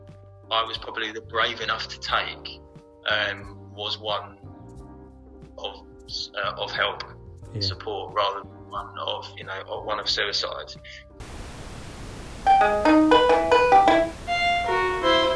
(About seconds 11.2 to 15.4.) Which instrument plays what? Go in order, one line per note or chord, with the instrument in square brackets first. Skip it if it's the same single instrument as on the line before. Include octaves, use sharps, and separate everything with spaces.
[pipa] G5
G#3
D#4
B4
E3
B4
G4
E4
[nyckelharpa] F5
F#4 A#4
E4 C5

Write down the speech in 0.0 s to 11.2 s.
I was probably the brave enough to take um, was one of uh, of help yeah. support rather than one of you know one of suicide.